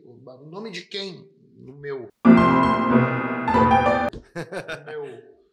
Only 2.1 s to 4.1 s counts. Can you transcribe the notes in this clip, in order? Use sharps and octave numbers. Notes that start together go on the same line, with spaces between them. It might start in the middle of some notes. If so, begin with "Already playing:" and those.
C2 C3 F3 D6
C6
B5
C6
C2 B2 B3
A5
E2 B2 B3 B5
G5
D5